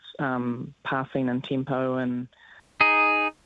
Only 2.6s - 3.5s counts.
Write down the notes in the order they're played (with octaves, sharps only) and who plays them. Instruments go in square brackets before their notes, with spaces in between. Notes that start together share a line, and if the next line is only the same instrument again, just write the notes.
[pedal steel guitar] D#4 G#4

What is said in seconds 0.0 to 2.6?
um, passing and tempo, and